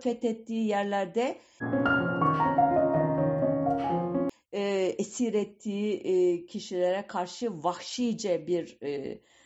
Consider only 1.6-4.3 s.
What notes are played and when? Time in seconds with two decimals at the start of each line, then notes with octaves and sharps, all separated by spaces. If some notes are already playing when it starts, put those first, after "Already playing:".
Already playing: A#2 F3 G#3 G#6
1.73 C#4
1.86 F6
1.98 F3
2.21 D#3 C#6
2.40 A#5
2.45 C#4
2.58 F5
2.70 F4
2.76 D#5
2.94 D#3 D#5
3.18 D#3 C#5
3.42 C#4 D#5
3.66 A#4 F5
3.84 G#5
3.90 F3
4.14 C#4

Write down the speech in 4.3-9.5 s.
e, esir ettiği e, kişilere karşı vahşice bir e,